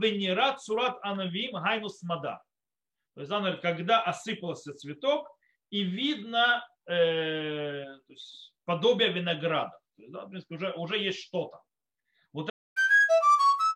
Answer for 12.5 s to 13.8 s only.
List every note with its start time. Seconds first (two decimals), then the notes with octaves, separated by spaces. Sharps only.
12.77 G6
12.89 G#6
13.09 E5
13.22 D6
13.39 C#6
13.59 E6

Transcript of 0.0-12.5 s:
венерат сурат анавим гайнус мада. То есть, когда осыпался цветок, и видно э, есть, подобие винограда. То есть, да, в принципе, уже, уже есть что-то. Вот